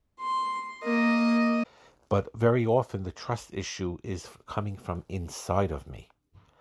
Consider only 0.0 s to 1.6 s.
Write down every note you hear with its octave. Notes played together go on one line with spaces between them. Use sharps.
C6
A#3 D#5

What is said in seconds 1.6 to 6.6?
but very often the trust issue is coming from inside of me.